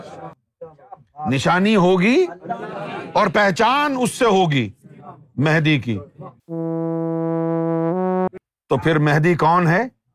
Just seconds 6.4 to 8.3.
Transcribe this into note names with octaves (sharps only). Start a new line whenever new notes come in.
E3
F#3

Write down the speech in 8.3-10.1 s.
تو پھر مہدی کون ہے؟